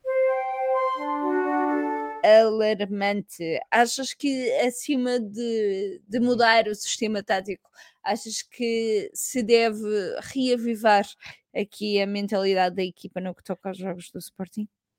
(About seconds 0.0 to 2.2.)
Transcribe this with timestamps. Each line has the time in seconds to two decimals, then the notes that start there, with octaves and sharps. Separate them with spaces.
0.03 C5
0.27 G5
0.50 C5
0.74 C6
0.96 D4
1.21 F#4
1.43 D4
1.67 A4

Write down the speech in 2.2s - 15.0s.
alarmante. Achas que acima de, de mudar o sistema tático, achas que se deve reavivar aqui a mentalidade da equipa no que toca aos jogos do Sporting?